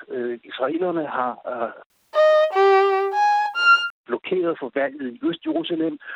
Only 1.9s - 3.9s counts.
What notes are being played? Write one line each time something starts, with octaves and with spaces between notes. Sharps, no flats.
D#5
G4
G#5
F6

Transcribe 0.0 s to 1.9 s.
Øh, israelerne har øh,